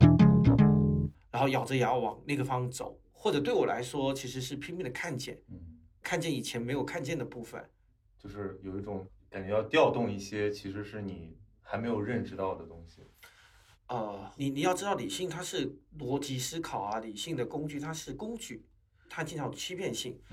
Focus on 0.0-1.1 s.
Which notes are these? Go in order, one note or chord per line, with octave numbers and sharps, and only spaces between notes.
E2 B2 E3 D4
F#1 C#3 F3 G#3
D#1 B1 A#2 C#4
E1 D3 G#3